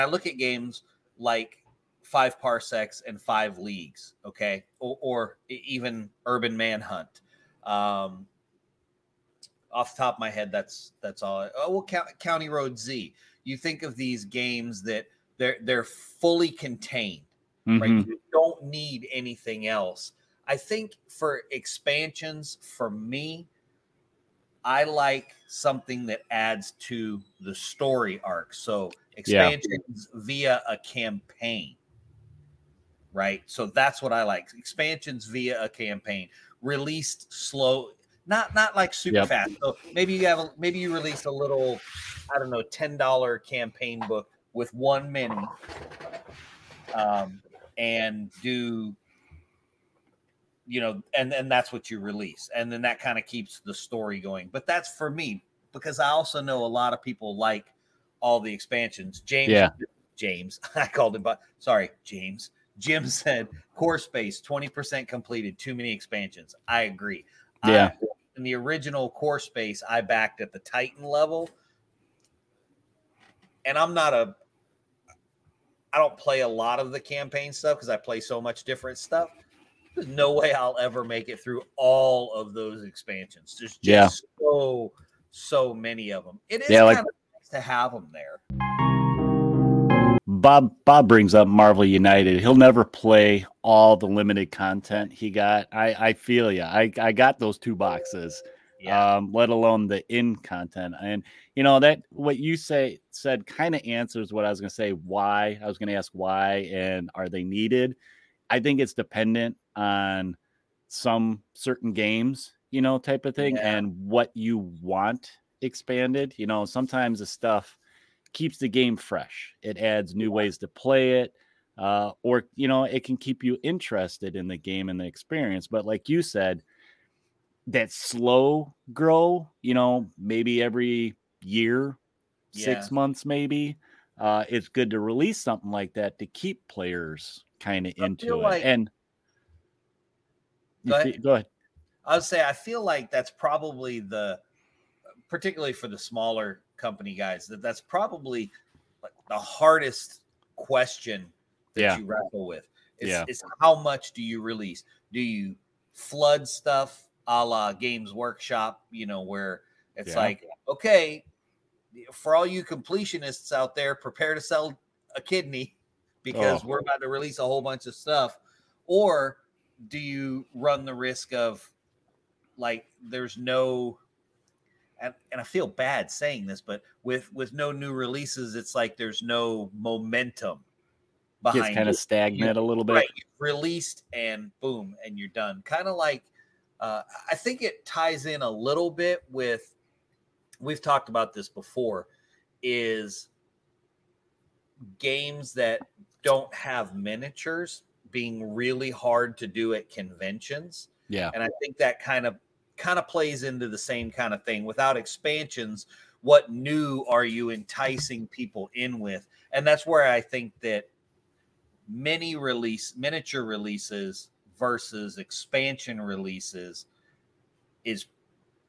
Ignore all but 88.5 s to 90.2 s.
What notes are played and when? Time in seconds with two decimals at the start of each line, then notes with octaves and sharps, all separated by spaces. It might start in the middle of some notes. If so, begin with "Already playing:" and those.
Already playing: C2
88.60 G#5 C6
88.79 C2 C3 D#3 A#5 C#6
89.15 C2 C3 D#3
89.53 C2 C3 D#3
89.90 A#2 F#3 C4 G#5 C6